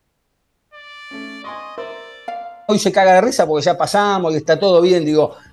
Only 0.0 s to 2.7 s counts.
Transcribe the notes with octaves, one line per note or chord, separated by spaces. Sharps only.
D5
A3 C#4
D#5 G#5 C6 C#6
A#4 C5 D5 E5
F5